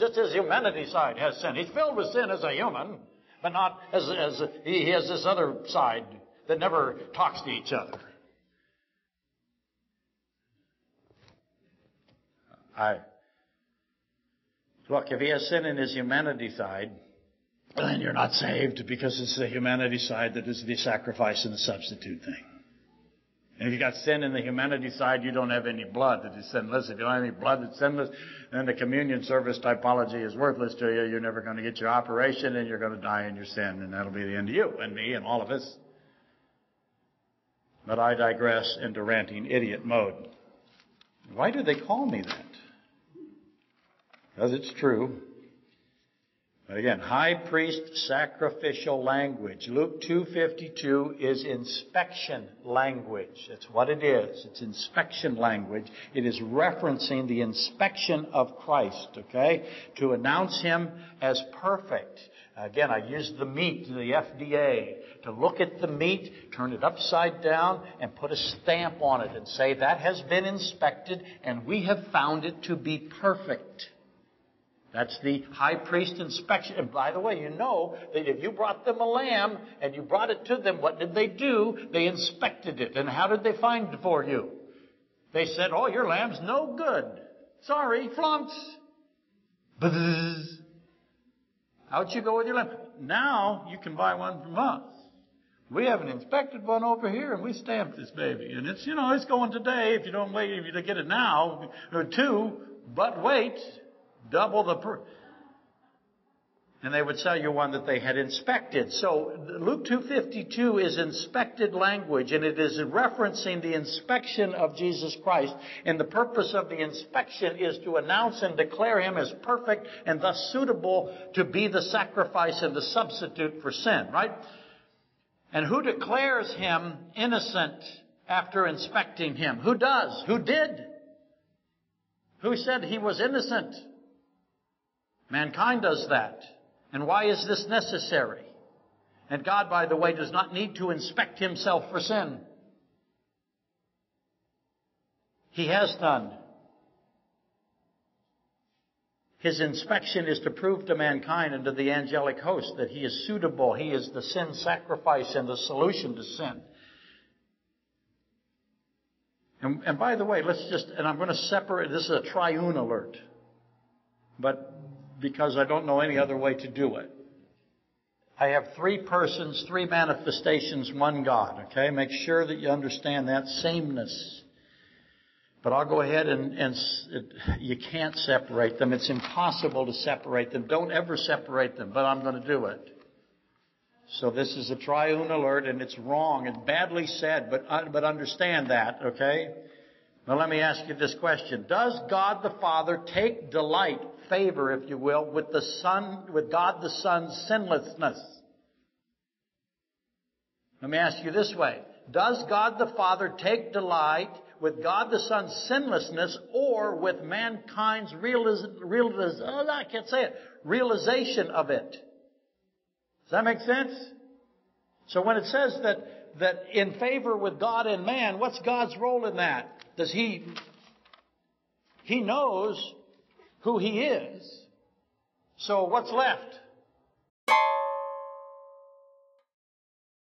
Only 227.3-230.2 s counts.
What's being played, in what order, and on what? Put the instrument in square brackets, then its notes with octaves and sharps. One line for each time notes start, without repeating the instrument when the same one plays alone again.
[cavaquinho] C#5 D#5 A5 C6